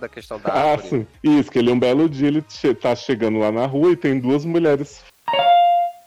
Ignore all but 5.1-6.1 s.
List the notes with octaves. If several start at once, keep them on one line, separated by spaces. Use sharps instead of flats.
A#5
C#5
F5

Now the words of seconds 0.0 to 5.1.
da questão da Ah, árvore. sim. Isso, que ele um belo dia ele che tá chegando lá na rua e tem duas mulheres